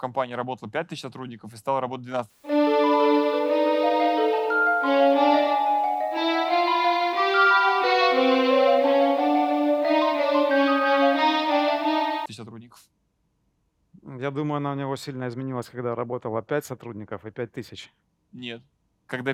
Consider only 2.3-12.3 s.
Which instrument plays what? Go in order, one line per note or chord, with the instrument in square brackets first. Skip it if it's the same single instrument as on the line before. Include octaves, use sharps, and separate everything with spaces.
[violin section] D4 [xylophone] D5
[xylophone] A4
B5
A4
D5
B4
[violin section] D#4 [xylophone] D5
[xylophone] B4
F5
F5
A4
A5
F6
F5
[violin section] C#4 [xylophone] C6
[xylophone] F5
[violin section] D4 [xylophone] G#5
[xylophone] D#5
G#5
G#5
F#5
D#5
[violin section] E4 [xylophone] A5
[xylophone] F#5
[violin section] F4 [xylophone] F5
[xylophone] B5
F5
F5
[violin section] G4 [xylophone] D6
[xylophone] F6
B5
F#5
[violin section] F#4 [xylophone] B4
[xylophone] F5
[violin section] C4 [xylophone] B4
[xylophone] B4
C#5
F5
[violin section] C#4 [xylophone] A5
[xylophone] F5
[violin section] D4 [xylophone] F#5
[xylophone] F#5
D5
D5
[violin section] D#4 [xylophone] E5
[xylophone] C6
[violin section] D4 [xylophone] C#5
[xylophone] C6
[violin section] C#4 [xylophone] G6
[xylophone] D#6
[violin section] C#4 [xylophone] G6
[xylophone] F5
[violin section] D#4 [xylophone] A#5
[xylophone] A#5
[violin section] D4 [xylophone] G5
[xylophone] E5
[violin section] D#4 [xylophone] A5
[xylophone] A5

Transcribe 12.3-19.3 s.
тысяч сотрудников? Я думаю, она у него сильно изменилась, когда работало 5 сотрудников и 5 тысяч. Нет. Когда